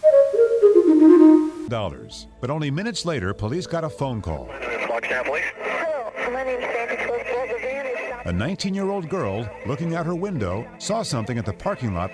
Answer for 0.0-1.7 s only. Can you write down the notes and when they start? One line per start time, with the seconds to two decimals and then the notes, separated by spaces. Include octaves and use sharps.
0.04 D#5
0.12 C#5
0.33 G#4
0.37 A#4
0.62 G#4
0.74 F4
0.87 D#4
0.99 D#4
1.09 F4
1.18 D#4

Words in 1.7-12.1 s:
But only minutes later, police got a phone call. Clarkstown Police. A 19 year old girl, looking out her window, saw something at the parking lot